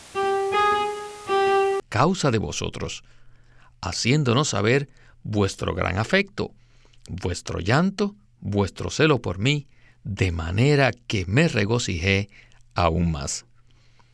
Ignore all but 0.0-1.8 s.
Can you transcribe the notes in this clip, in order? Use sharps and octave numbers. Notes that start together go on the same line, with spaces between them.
G4
G#4
G4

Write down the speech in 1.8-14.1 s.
causa de vosotros, haciéndonos saber vuestro gran afecto, vuestro llanto, vuestro celo por mí, de manera que me regocijé aún más.